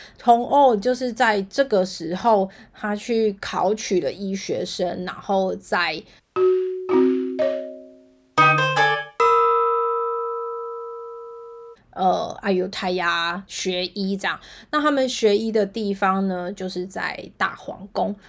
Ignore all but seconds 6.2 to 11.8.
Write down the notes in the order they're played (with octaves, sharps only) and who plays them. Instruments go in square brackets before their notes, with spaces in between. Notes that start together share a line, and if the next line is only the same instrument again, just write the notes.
[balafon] F#4
C4 E4 F#4
C#5 D#5
[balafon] D3 [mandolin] D#4 G4
[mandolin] C5
A4 D5 G#5
[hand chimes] A#4 B5 D#6 E6